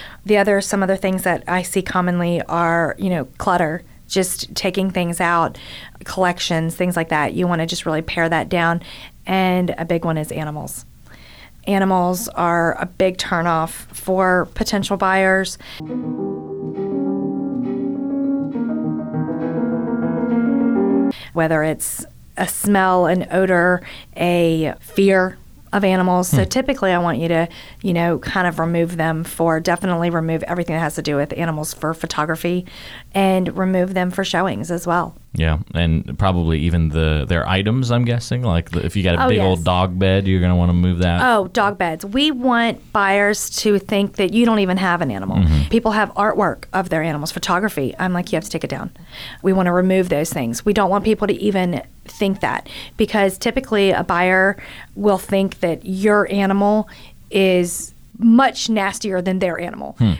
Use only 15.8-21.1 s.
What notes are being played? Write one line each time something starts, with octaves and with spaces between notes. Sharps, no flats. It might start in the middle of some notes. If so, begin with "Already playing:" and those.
Already playing: D#3
B3
D#3
G3
G3
G4
D#3
G3
C#4
G3
D#3
C#4
B2
G3
C#4
C#4
C#4
C#4
D#3
A#3
D#4
D#3
D#4
D#3
E3
E3
A#3
E3
A#3
E3
A#3
A#3
C#4
A#3
G3
C#4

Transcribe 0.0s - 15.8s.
The other, some other things that I see commonly are, you know, clutter just taking things out, collections, things like that. You want to just really pare that down. And a big one is animals. Animals are a big turnoff for potential buyers,